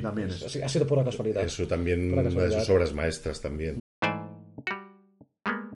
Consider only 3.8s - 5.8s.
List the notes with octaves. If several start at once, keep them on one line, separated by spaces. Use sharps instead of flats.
G#2 E3 A3 C5 D5 G#5
G3 F#4
G3 G#3 A#3 B3